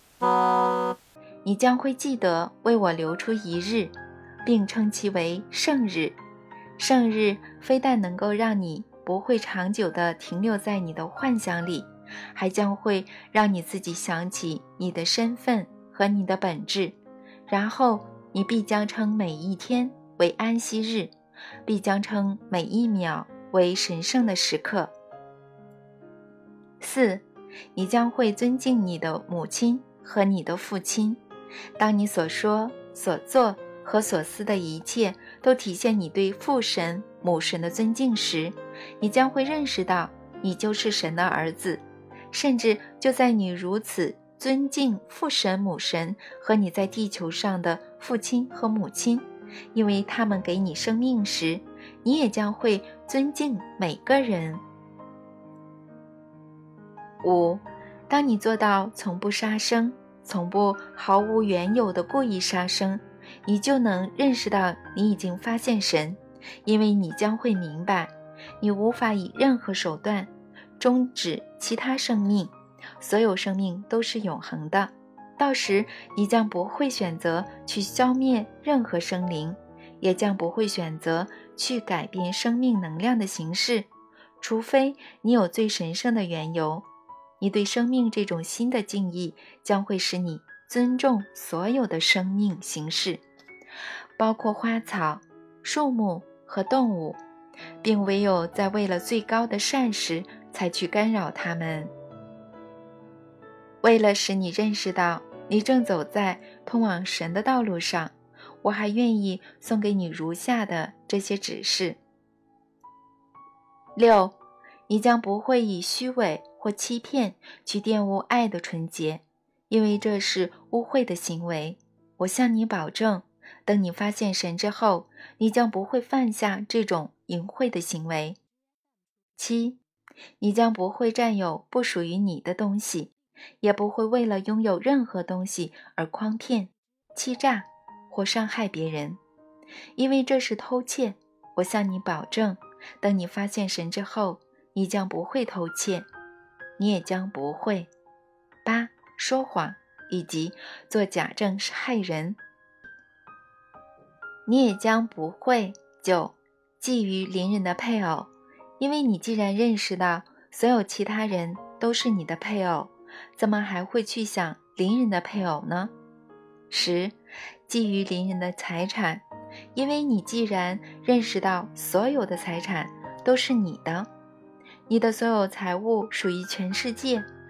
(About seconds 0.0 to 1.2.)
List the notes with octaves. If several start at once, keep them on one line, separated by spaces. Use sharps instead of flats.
F#3 B3 B4